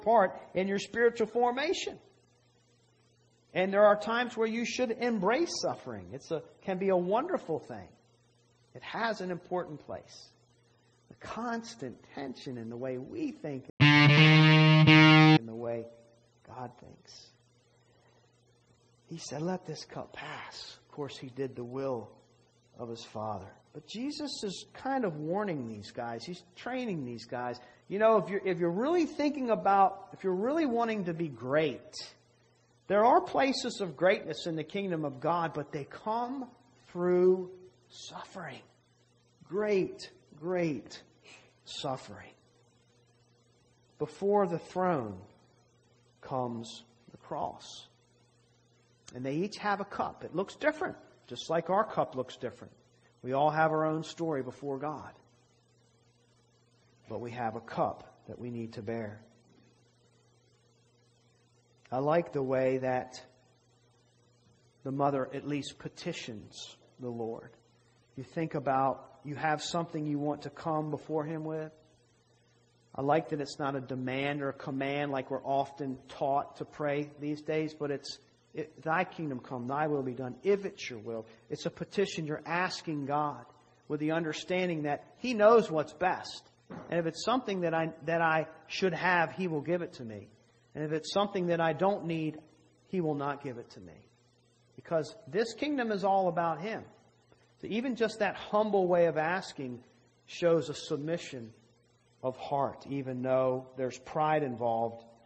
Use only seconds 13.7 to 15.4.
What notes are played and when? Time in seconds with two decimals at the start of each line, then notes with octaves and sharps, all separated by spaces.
13.82 D3
14.09 D3
14.17 D#3
14.87 D#3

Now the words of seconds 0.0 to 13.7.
part in your spiritual formation. And there are times where you should embrace suffering. It's a, can be a wonderful thing. It has an important place. The constant tension in the way we think